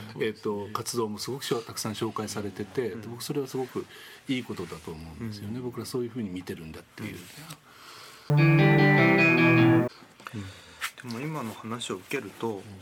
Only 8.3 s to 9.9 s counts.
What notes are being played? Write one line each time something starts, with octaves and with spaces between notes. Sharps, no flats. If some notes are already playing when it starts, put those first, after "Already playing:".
Already playing: D3
E3
G3
G3
C3 E3
E3
B2
E3
A2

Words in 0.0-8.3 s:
えー、と活動もすごくたくさん紹介されてて、僕それはすごくいいことだと思うんですよね、僕らそういうふうに見てるんだっていう。